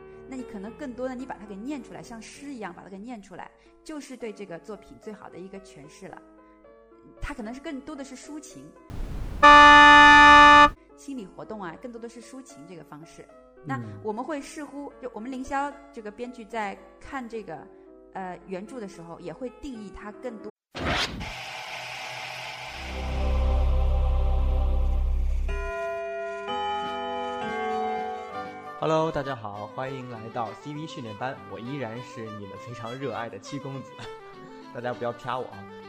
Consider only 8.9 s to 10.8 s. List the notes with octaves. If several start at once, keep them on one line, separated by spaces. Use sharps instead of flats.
D4 D5 D#6